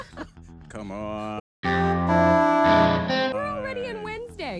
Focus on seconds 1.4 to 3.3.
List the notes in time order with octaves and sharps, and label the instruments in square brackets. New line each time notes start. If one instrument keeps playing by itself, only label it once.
[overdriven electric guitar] F2 [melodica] G4
[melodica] D4 E4
[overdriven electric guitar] F2 G#3
C4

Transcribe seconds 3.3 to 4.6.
We're already in Wednesday.